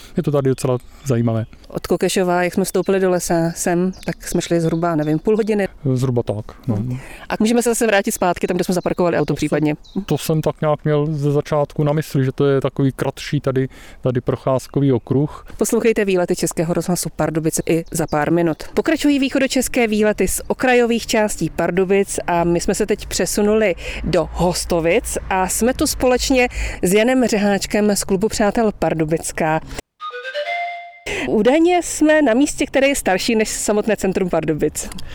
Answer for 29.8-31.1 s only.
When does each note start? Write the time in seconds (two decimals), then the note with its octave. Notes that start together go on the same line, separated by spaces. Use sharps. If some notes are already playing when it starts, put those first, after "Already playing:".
30.00 D#6
30.11 B4
30.22 C5
30.33 D5
30.44 F5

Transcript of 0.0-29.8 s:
Je to tady docela zajímavé. Od Kokešova, jak jsme vstoupili do lesa sem, tak jsme šli zhruba, nevím, půl hodiny. Zhruba tak. No. A můžeme se zase vrátit zpátky tam, kde jsme zaparkovali auto to případně. To jsem tak nějak měl ze začátku na mysli, že to je takový kratší tady, tady procházkový okruh. Poslouchejte výlety Českého rozhlasu Pardubice i za pár minut. Pokračují východočeské výlety z okrajových částí Pardubic a my jsme se teď přesunuli do Hostovic a jsme tu společně s Janem Řeháčkem z klubu Přátel Pardubická.